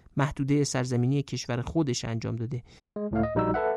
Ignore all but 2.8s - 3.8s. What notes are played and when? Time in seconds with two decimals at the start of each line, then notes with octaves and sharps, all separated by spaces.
2.96 G#3
3.11 C#2 A2 A3 F5
3.23 D#5
3.35 A#1 G3 D#4 F#4 E6
3.54 A4 B4 E5 F#5